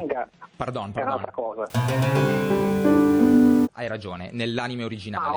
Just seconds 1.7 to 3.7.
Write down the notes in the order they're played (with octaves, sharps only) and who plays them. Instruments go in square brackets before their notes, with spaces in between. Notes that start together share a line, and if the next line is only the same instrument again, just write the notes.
[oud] B2
C3
C#3
[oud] D3 [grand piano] G3
[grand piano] G3
D4
B3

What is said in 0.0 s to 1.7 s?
manga Pardon, pardon.